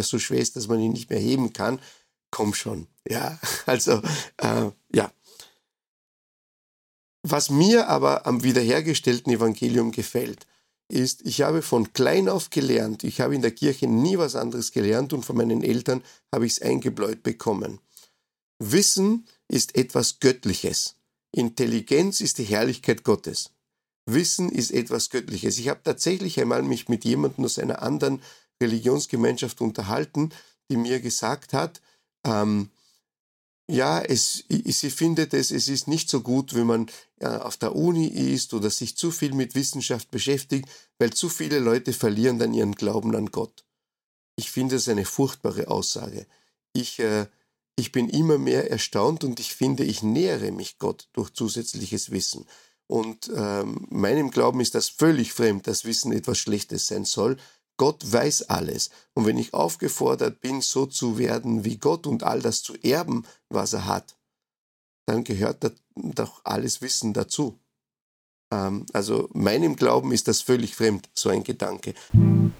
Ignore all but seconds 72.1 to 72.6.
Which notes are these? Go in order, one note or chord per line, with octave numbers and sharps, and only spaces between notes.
A2 E3 G3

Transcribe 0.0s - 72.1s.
so schwer ist, dass man ihn nicht mehr heben kann. Komm schon, ja. Also, äh, ja. Was mir aber am wiederhergestellten Evangelium gefällt, ist, ich habe von klein auf gelernt, ich habe in der Kirche nie was anderes gelernt und von meinen Eltern habe ich es eingebläut bekommen. Wissen ist etwas Göttliches. Intelligenz ist die Herrlichkeit Gottes. Wissen ist etwas Göttliches. Ich habe tatsächlich einmal mich mit jemandem aus einer anderen Religionsgemeinschaft unterhalten, die mir gesagt hat, ähm, ja, es, sie findet es, es ist nicht so gut, wenn man äh, auf der Uni ist oder sich zu viel mit Wissenschaft beschäftigt, weil zu viele Leute verlieren dann ihren Glauben an Gott. Ich finde es eine furchtbare Aussage. Ich, äh, ich bin immer mehr erstaunt und ich finde, ich nähere mich Gott durch zusätzliches Wissen. Und ähm, meinem Glauben ist das völlig fremd, dass Wissen etwas Schlechtes sein soll. Gott weiß alles. Und wenn ich aufgefordert bin, so zu werden wie Gott und all das zu erben, was er hat, dann gehört doch alles Wissen dazu. Ähm, also meinem Glauben ist das völlig fremd, so ein Gedanke.